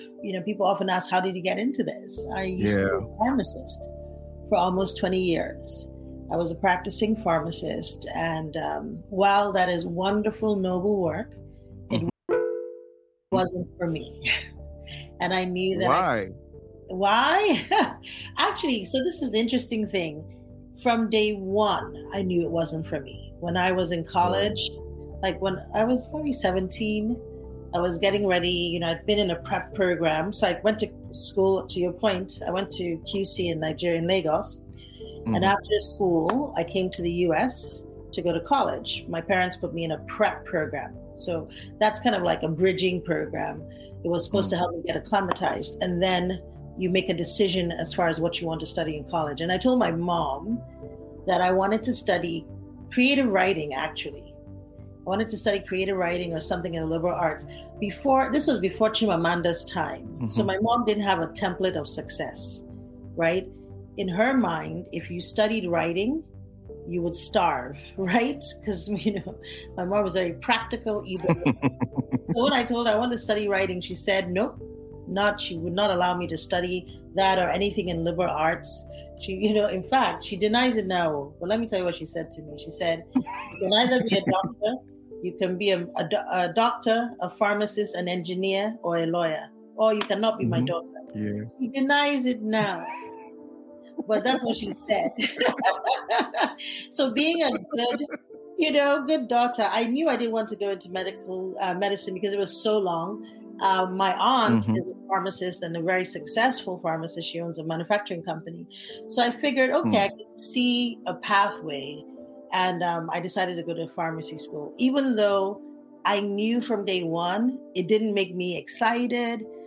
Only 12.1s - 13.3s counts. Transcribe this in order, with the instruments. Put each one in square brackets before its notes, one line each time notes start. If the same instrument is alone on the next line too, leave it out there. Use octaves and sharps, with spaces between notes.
[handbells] F4 A4 B4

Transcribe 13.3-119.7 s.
wasn't for me. and I knew that. Why? I, why? Actually, so this is the interesting thing. From day one, I knew it wasn't for me. When I was in college, like when I was probably 17, I was getting ready. You know, I'd been in a prep program. So I went to school, to your point, I went to QC in Nigeria, in Lagos. Mm-hmm. And after school, I came to the US to go to college. My parents put me in a prep program. So that's kind of like a bridging program. It was supposed mm-hmm. to help me get acclimatized. And then you make a decision as far as what you want to study in college. And I told my mom that I wanted to study creative writing, actually. I wanted to study creative writing or something in the liberal arts. Before this was before Chimamanda's time. Mm-hmm. So my mom didn't have a template of success, right? In her mind, if you studied writing, you would starve, right? Because you know, my mom was very practical. Even so, when I told her I wanted to study writing, she said, "Nope, not." She would not allow me to study that or anything in liberal arts. She, you know, in fact, she denies it now. But let me tell you what she said to me. She said, "You can either be a doctor, you can be a, a, a doctor, a pharmacist, an engineer, or a lawyer, or you cannot be mm-hmm. my daughter." Yeah. She denies it now but that's what she said. so being a good, you know, good daughter, I knew I didn't want to go into medical uh, medicine because it was so long. Uh, my aunt mm-hmm. is a pharmacist and a very successful pharmacist. She owns a manufacturing company. So I figured, okay, mm. I could see a pathway. And um, I decided to go to pharmacy school, even though I knew from day one it didn't make me excited.